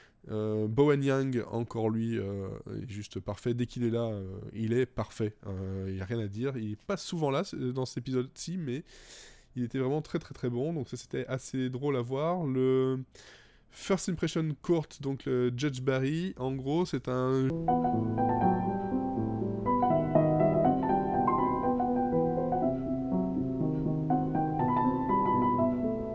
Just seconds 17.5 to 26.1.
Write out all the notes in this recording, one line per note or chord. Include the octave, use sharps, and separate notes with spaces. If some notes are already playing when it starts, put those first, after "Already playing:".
Already playing: E3
B3 F#5
F#5
A2
B3 G5
A5
F#3 G5
G3
C4
A2
G3
B3 B5
F#5
D#3 E5
D#3 D#5
G3 E5
E5
C4 F#5
A5
G3 G5
B2 G5
C6
C4 B5
B3 G5
F#5
B3
G5
E3 B4
B3 C5
F#5
C3 E5
C3
F#3
C3
D#3
D#3
C4 F#5
D#3 G5
B2 A5
B5
A5
C4
G3 B5
B5
B2
B5
B2 E5
A3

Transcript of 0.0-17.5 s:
Euh, Bowen Yang, encore lui, euh, est juste parfait. Dès qu'il est là, euh, il est parfait. Il n'y a rien à dire. Il n'est pas souvent là dans cet épisode-ci, mais il était vraiment très très très bon. Donc ça, c'était assez drôle à voir. Le First Impression Court, donc le Judge Barry, en gros, c'est un